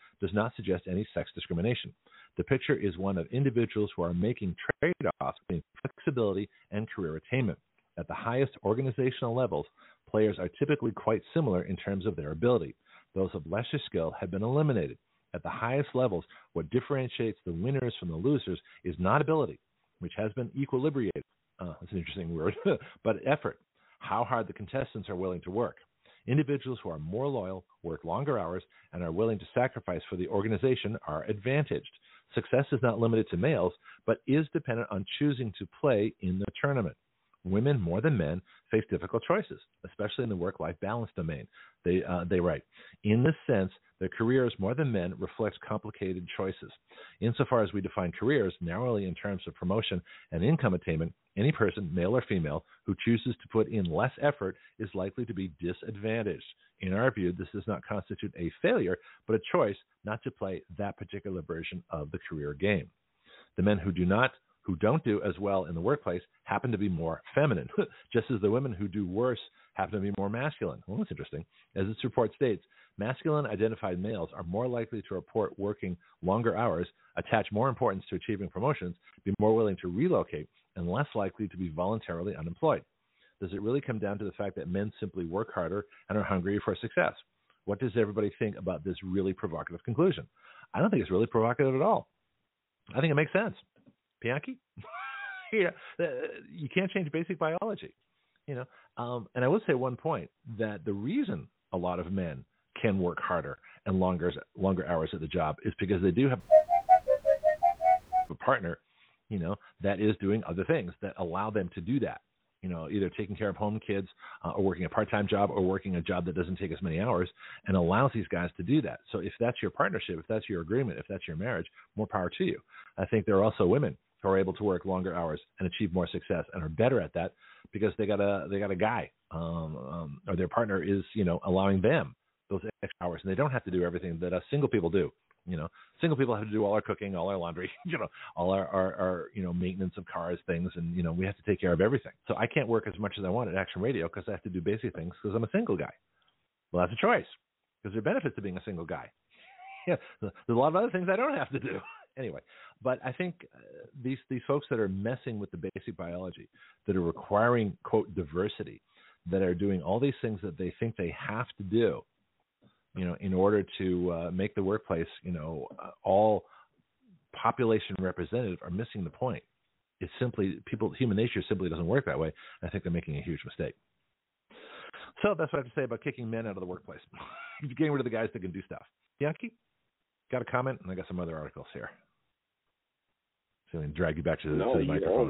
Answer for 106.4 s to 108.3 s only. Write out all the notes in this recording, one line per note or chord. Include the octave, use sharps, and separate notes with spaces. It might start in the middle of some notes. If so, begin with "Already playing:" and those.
D#5 F5
F5 G5
E5 F#5
C5 D5
C#5 D#5
D#5 F5
F5 G5
E5 F#5
F#5